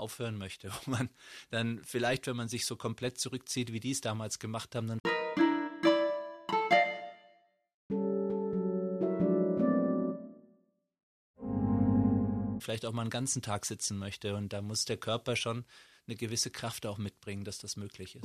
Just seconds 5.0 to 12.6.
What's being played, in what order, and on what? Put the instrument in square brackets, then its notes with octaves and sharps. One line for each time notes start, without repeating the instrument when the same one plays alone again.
[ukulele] A#4 B4 D#5
D4 E4 A#4
E4 D5 B5
A4 B5
D5 D#5 F5
[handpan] G3 C#4 A4
A4
F#3
E4 F#4 A#4 E5
F3 F#3 G#3 D4 D5
A3 B3 C4 D5
[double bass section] G1 A2 G#3 A#3 C4